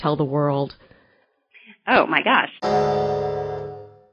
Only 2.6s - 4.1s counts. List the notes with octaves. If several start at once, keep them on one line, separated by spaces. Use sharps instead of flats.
D2 G#2 D3 G#3 B3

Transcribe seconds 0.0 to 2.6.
tell the world. Oh my gosh,